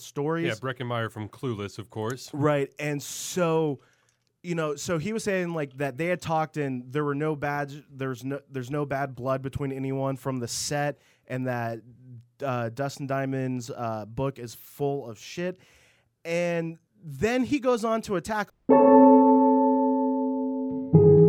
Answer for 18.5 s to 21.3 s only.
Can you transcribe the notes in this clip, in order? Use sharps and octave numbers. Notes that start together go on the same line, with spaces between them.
C4 A4 C#5 A5
G2 D#3 E3 G#4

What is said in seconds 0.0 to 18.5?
stories. Yeah, Breckin Meyer from Clueless, of course. Right. And so, you know, so he was saying like that they had talked and there were no bad there's no there's no bad blood between anyone from the set and that uh, Dustin Diamond's uh, book is full of shit. And then he goes on to attack